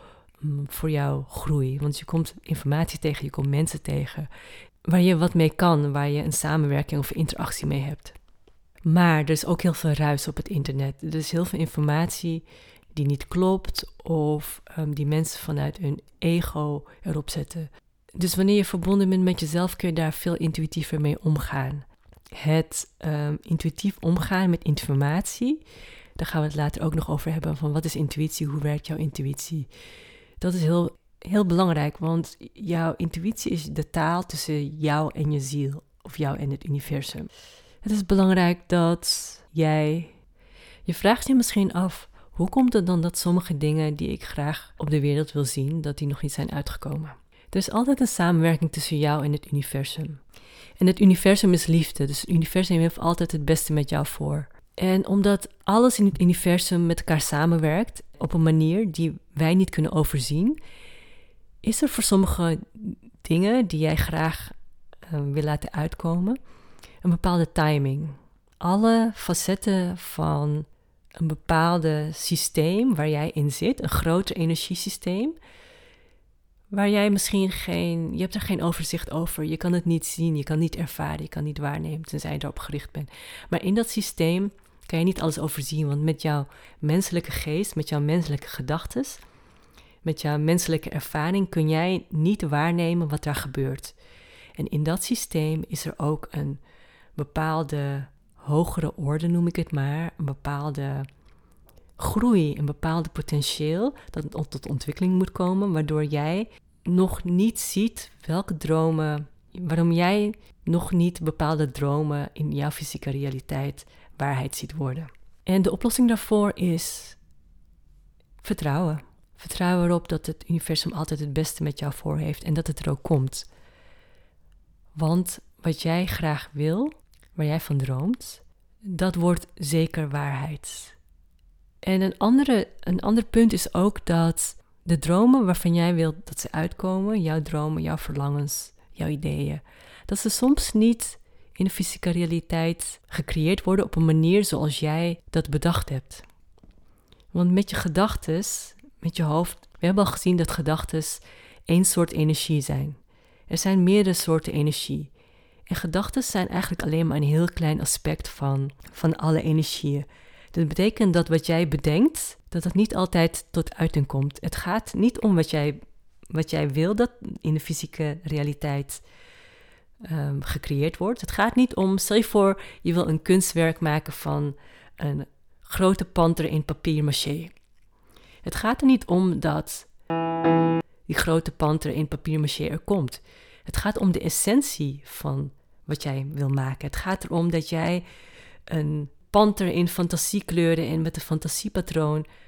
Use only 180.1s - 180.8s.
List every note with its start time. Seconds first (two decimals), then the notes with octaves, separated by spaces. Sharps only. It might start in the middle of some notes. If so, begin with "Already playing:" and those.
Already playing: E3
180.44 E3